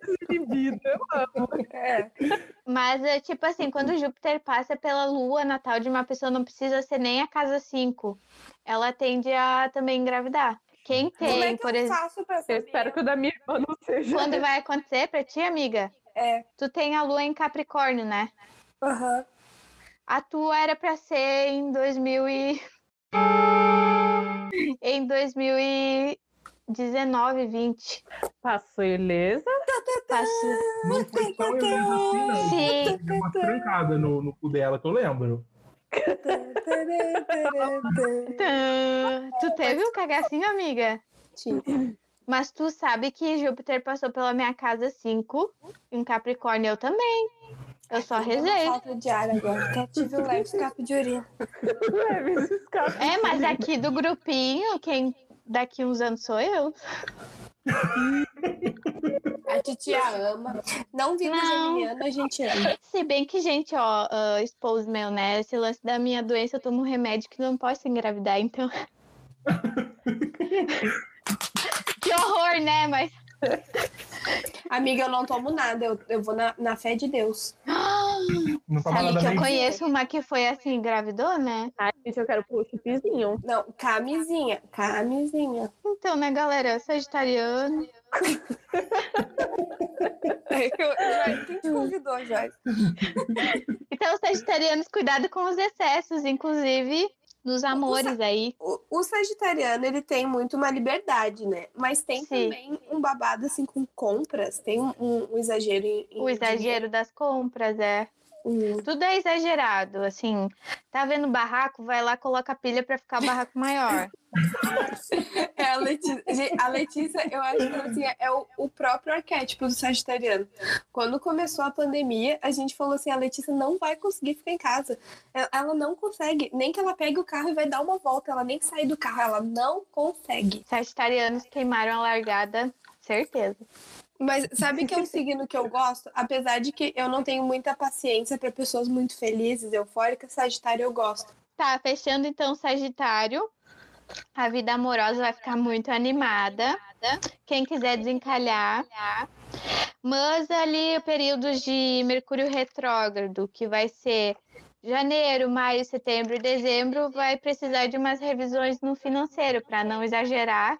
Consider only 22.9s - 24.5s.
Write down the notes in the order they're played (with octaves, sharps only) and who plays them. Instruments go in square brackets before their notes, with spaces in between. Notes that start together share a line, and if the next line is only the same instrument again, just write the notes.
[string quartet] G3 [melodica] G#4 A4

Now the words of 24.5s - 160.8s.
em 2019, 20. Passou ilesa. Passou. Não foi tão ilesa assim, não. Sim. Deu uma trancada no, no cu dela, que eu lembro. Tu teve um cagacinho, amiga? Tive. Mas tu sabe que Júpiter passou pela minha casa 5 em Capricórnio, eu também. Eu só rezei. Falta de ar agora. Até tive um leve escape de urina. Leve esse escape. É, mas aqui do grupinho, quem daqui uns anos sou eu. A titia ama. Não vivo Não. geminiano, a gente ama. Se bem que, gente, ó, uh, expose meu, né? Esse lance da minha doença, eu tomo um remédio que não posso engravidar, então. que horror, né? Mas. Amiga, eu não tomo nada. Eu, eu vou na, na fé de Deus. Não toma Sabe nada que eu nem conheço uma que foi assim, engravidou, né? Ai, gente, eu quero pôr o chipzinho. Não, camisinha. Camisinha. Então, né, galera? Sagitariano. Eu, eu, quem te convidou, Joyce? Então, sagitarianos, cuidado com os excessos, inclusive nos amores aí. O, o sagitariano, ele tem muito uma liberdade, né? Mas tem Sim. também um babado, assim, com compras. Tem um, um- um exagero em... em O exagero das compras, é. Hum. Tudo é exagerado, assim. Tá vendo barraco? Vai lá, coloca a pilha pra ficar o barraco maior. É a Letícia. A Letícia, eu acho que assim, é o, o próprio arquétipo do sagitariano. Quando começou a pandemia, a gente falou assim: a Letícia não vai conseguir ficar em casa. Ela, ela não consegue. Nem que ela pegue o carro e vai dar uma volta. Ela nem sai do carro. Ela não consegue. Sagitarianos queimaram a largada, certeza. Mas sabe que é um signo que eu gosto? Apesar de que eu não tenho muita paciência para pessoas muito felizes, eufóricas, Sagitário eu gosto. Tá, fechando então Sagitário. A vida amorosa vai ficar muito animada. Quem quiser desencalhar. Mas ali períodos de Mercúrio retrógrado, que vai ser janeiro, maio, setembro e dezembro, vai precisar de umas revisões no financeiro, para não exagerar,